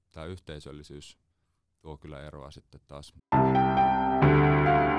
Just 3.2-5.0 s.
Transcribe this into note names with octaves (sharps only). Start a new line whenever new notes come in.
C2 C3 G3 A5
G5
G5
D2 D3 G3
F5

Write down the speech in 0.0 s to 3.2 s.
tämä yhteisöllisyys tuo kyllä eroa sitten taas